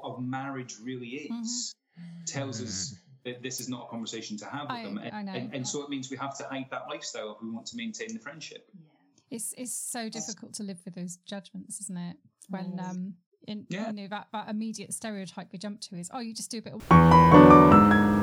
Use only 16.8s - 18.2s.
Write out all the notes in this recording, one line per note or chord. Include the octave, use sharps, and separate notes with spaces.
E2 C#6
B5
D3 F#3 B3 D4 C#6
D6
G#2 E6
G#6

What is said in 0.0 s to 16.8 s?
a marriage really is tells us that this is not a conversation to have with I- them. And, I know. and, and so it means we have to hide that lifestyle if we want to maintain the friendship. It's it's so difficult to live with those judgments, isn't it? When Mm. um in Yeah. you know that, that immediate stereotype we jump to is oh you just do a bit of